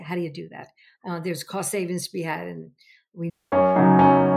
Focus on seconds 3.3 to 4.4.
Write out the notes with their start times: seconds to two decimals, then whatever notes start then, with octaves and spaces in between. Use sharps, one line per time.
3.52 F#2 C#4 C#5
3.76 C#3 F#3 D#4
3.99 F#2 C#4 C#5